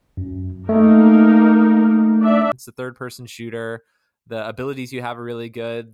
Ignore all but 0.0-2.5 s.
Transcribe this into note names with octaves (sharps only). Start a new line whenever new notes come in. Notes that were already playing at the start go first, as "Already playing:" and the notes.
F#2
A3 A#3 D#4 A#4
D4 D5 E5